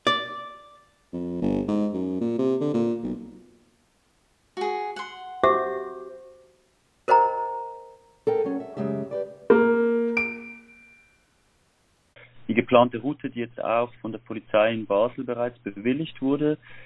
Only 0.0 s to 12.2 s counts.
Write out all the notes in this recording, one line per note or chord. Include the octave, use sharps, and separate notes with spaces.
D5
F2
G1
G#2
F#2
A#2
C3
D3
A#2
B1
F#4 G#4
F#5 C6
F#4 G4 C5 E5 D6
A#4 C5 D#5 G5 A#5
A4 A#4 G5
F#3 C#4
E5
F#2 C#3 G#3 G4 E5
G4 B4 D5
A#3
D7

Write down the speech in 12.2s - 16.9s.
Die geplante Route, die jetzt auch von der Polizei in Basel bereits bewilligt wurde,